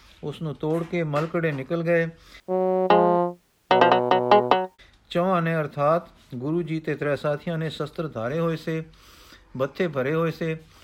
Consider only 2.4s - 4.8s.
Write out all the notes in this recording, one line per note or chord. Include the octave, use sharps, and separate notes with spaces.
F#3
F3 G#3
B2 F#3
F3
F#3
B2 F#3
G#3
F#3